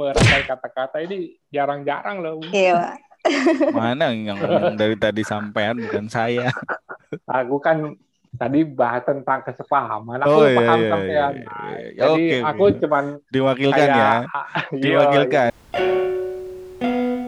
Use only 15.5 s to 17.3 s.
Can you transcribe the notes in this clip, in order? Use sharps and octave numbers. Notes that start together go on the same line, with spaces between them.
F#4 C#5 D5 F5
B3 F5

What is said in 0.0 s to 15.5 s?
merangkai kata-kata ini jarang-jarang loh Iya. Mana yang dari tadi sampean bukan saya. aku kan tadi bahas tentang kesepahaman aku Oh, iya, paham iya, sampean iya, Nah, iya. jadi Oke, aku oke. cuman Diwakilkan kayak ya. Iya, Diwakilkan.